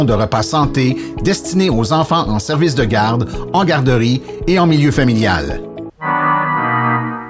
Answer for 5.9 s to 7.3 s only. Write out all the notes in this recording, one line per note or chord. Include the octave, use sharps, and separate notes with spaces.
D#3 F#3 B3 D4 B5
B2 A#3 D#4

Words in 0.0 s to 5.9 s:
de repas santé destinés aux enfants en service de garde, en garderie et en milieu familial.